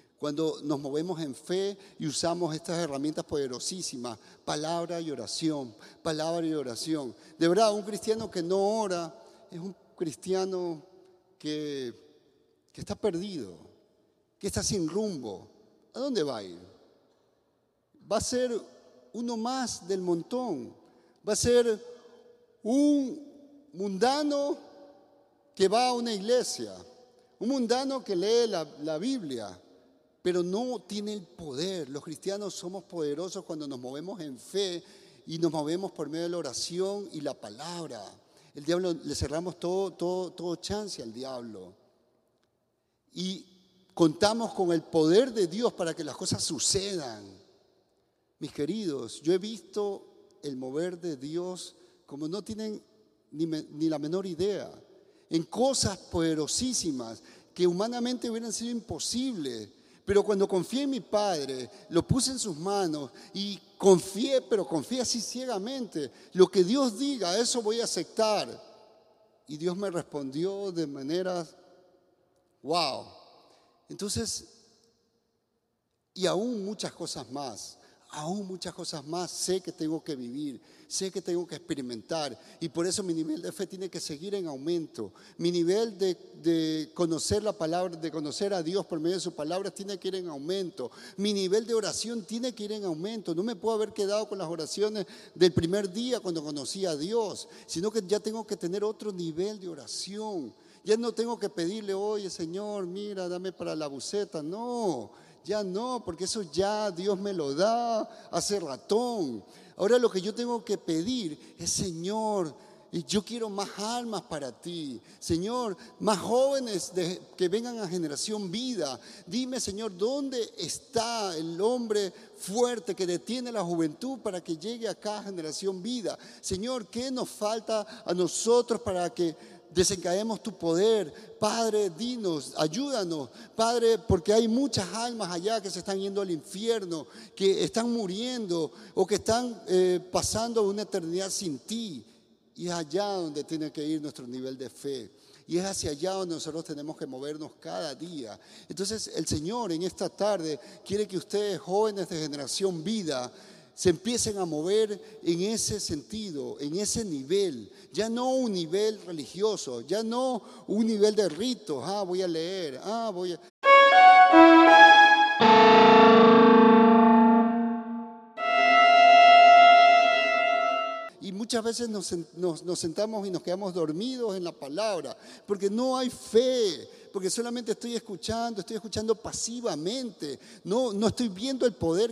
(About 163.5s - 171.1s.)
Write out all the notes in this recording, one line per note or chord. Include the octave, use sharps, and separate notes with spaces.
C#5
F#5
E4
G#5
A#3 A4
E5 F5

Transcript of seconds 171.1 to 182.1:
Y muchas veces nos, nos sentamos y nos quedamos dormidos en la palabra, porque no hay fe, porque solamente estoy escuchando, estoy escuchando pasivamente, no, no estoy viendo el poder